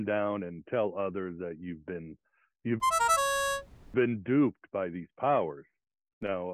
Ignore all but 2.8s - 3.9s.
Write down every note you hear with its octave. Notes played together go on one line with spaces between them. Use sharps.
C6
E5
A#4
E5
C#5